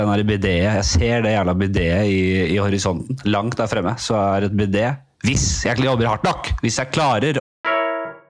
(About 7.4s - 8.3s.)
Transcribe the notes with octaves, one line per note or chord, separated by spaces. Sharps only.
E4 A#4 C#5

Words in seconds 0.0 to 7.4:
den bidéet, jeg ser det jævla bidéet i, i horisonten. Langt der fremme så er et bidé. Hvis jeg jobber hardt nok, hvis jeg klarer